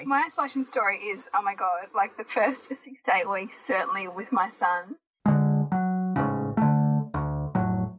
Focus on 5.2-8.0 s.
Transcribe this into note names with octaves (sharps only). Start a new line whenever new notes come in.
D3 G#3
F#3
A1 G#2 C#3
D3 A3
D2
F1 A2 F#3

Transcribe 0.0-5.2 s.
My isolation story is oh my god, like the first six to eight weeks, certainly with my son,